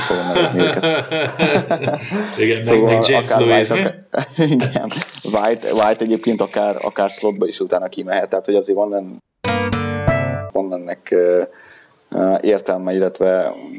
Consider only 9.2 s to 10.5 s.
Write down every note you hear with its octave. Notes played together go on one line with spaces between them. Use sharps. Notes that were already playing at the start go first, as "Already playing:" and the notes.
G2 A#3 B3
D3 A#3
C3 A#3 E5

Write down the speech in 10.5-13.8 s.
van ennek uh, értelme, illetve,